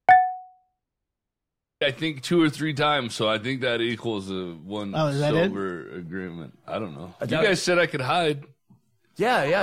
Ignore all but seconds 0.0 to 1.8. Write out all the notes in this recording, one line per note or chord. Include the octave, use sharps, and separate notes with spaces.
F#5 A6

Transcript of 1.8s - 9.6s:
I think two or three times. So I think that equals a one Oh, is that it? sober agreement. I don't know. You doubt- guys said I could hide. Yeah, yeah.